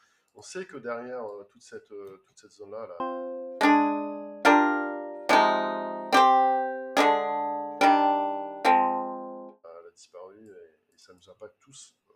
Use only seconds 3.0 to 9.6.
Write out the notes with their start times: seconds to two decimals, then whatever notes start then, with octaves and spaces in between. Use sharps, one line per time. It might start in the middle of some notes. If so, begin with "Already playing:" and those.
Already playing: C4 F4 C5
3.61 G#3 D4 G#4
4.45 G3 D4 F4 A#4
5.29 C3 F3 G#3 D#4
6.13 C4 G4 C5
6.97 D3 G#3 D4 G#4
7.81 D#3 G3 D4
8.65 F3 G#3 C4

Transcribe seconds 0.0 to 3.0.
on sait que derrière toute cette toute cette zone là,